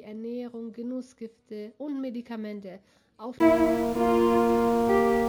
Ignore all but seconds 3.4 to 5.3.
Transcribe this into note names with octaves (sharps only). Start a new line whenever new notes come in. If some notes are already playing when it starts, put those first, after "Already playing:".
Already playing: A#3 E4
A#3 F4
G4